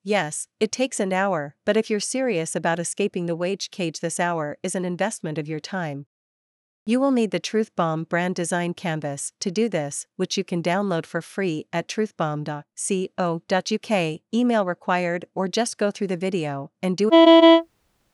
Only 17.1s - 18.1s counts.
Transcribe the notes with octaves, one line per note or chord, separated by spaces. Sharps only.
E4
E4
E4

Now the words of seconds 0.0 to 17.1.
Yes, it takes an hour, but if you're serious about escaping the wage cage, this hour is an investment of your time. You will need the Truth Bomb brand design canvas to do this, which you can download for free at truthbomb.co.uk, email required, or just go through the video and do